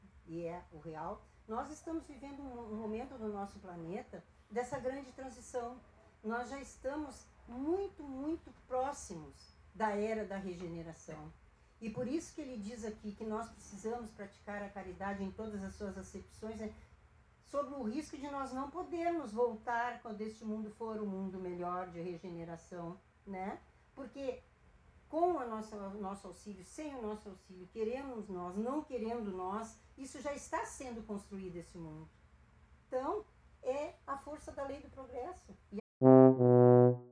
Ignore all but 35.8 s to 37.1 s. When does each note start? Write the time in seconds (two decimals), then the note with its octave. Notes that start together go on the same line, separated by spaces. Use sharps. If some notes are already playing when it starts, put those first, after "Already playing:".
36.03 C3
36.38 B2